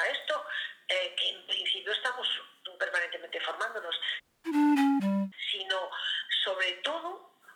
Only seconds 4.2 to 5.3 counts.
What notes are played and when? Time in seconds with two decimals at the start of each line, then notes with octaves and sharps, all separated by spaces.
4.45 E4
4.52 D4
4.76 C#4
5.01 G3